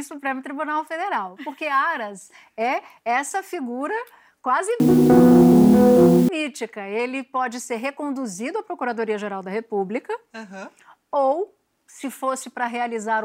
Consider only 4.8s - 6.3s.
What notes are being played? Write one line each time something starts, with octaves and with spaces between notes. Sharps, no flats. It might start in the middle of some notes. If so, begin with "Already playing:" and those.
Already playing: D#3 B3 C4
F#4
F3 B3
F3
G#3
B3
F3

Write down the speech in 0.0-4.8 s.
em Supremo Tribunal Federal? Porque Aras é essa figura quase